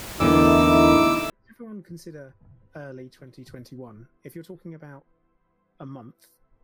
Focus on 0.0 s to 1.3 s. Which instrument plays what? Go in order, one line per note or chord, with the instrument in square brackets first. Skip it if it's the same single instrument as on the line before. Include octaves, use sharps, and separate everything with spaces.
[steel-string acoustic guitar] E2 D3 A#3 [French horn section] A3 D#4 E4 [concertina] D6 E6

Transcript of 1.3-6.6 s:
everyone consider early 2021? If you're talking about a month,